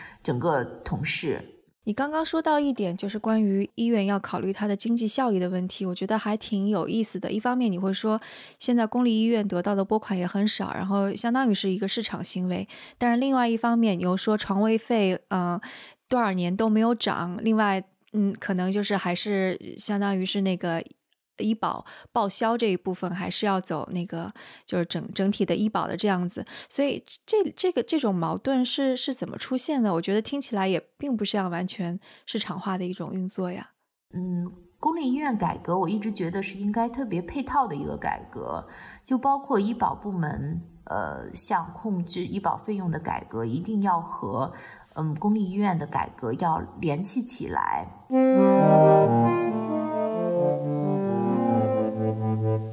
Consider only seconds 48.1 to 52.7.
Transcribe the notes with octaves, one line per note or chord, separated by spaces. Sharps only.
C4
G3
D#3
G3
A#2
F4
A3
D#4
A3
F3
D3
D3
G3
A#2
C4
A2
A2
A2
A2
A2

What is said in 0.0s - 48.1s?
整个同事。你刚刚说到一点，就是关于医院要考虑它的经济效益的问题，我觉得还挺有意思的。一方面你会说，现在公立医院得到的拨款也很少，然后相当于是一个市场行为。但是另外一方面，你又说床位费，嗯，多少年都没有涨。另外，嗯，可能就是还是相当于是那个。医保报销这一部分还是要走那个，就是整整体的医保的这样子，所以这这个这种矛盾是是怎么出现的？我觉得听起来也并不像完全市场化的一种运作呀。嗯，公立医院改革，我一直觉得是应该特别配套的一个改革，就包括医保部门，呃，像控制医保费用的改革，一定要和嗯公立医院的改革要联系起来。